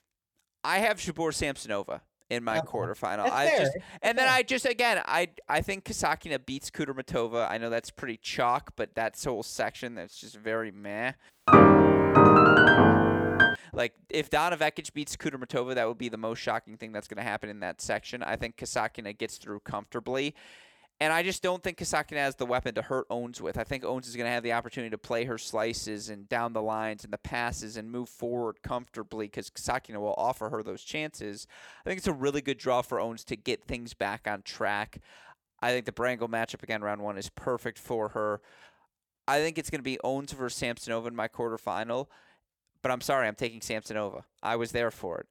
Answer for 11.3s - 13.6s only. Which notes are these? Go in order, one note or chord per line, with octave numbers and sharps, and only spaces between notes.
D#6
G#1 F#2 D#3 G3 A#3 D6
A#1 G#2 D#3 G3 D#6
D#6
E6
F6
F#6
G6
G1 G2 E3 A3
G6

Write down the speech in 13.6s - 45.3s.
Like if Donna Vekic beats Kudermetova, that would be the most shocking thing that's going to happen in that section. I think Kasatkina gets through comfortably. And I just don't think Kasatkina has the weapon to hurt Ons with. I think Ons is going to have the opportunity to play her slices and down the lines and the passes and move forward comfortably because Kasatkina will offer her those chances. I think it's a really good draw for Ons to get things back on track. I think the Brengle matchup again, round one, is perfect for her. I think it's going to be Owens versus Samsonova in my quarterfinal. But I'm sorry, I'm taking Samsonova. I was there for it.